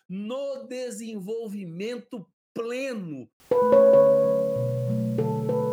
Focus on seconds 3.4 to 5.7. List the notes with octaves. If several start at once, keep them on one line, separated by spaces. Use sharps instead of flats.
B4
A3
C#5
D3 C#5
F#3 A3
B2
F#3 A3
D3 A4
A3 B4